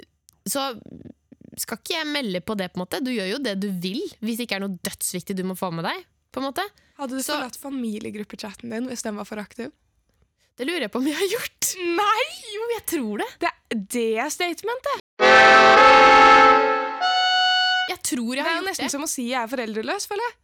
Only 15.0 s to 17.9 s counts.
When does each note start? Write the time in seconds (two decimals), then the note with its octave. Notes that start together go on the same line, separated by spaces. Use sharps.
15.22 A3 C4 G4
15.76 C4 C#4 A4
17.02 F#5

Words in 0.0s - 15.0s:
så skal ikke jeg melde på det, på en måte. Du gjør jo det du vil, hvis det ikke er noe dødsviktig du må få med deg. på en måte Hadde du Så- forlatt familiegruppechatten din hvis den var for aktiv? Det lurer jeg på om jeg har gjort. Nei! Jo, jeg tror det. Det, det er statementet.